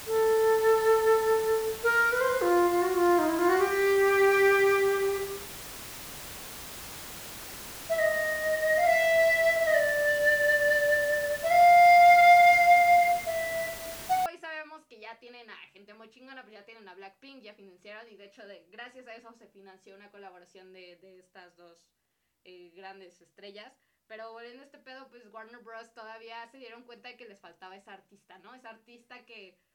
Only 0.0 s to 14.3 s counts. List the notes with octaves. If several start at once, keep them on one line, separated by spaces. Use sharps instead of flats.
A4
A#4
B4
C5
B4
F4
F4
F#4
F4
D#4
E4
F4
F#4
G4
E5
D#5
F5
E5
E5
D#5
D5
E5
F5
E5
F#5